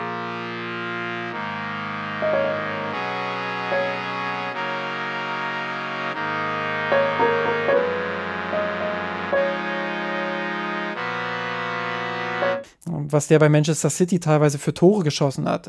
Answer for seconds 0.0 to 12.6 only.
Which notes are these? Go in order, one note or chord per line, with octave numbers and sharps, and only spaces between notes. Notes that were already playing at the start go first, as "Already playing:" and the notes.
Already playing: A#2 F3 A#3 G#4
G#2 D#3 A#3
D#5
C#5
D#5
B2 F#3 C#4 G#4
C#5
C#3 F#3 A#3 D#4 A#4
G#2 D#3 A#3 D#4
C#5
A#4
A#4
C#5
F#2 F3 G#3 B4
D#5
D#5
F3 G#3 D#4 C#5
A#2 F3 B3 F#4
C#5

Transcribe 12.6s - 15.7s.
was der bei Manchester City teilweise für Tore geschossen hat.